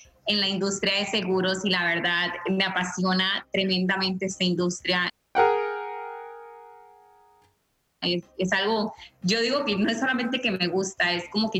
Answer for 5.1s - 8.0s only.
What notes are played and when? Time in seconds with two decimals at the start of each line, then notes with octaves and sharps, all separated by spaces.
5.35 G#4 A#4 F#5 G5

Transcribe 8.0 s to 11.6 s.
Es, es, algo, yo digo que no es solamente que me gusta, es como que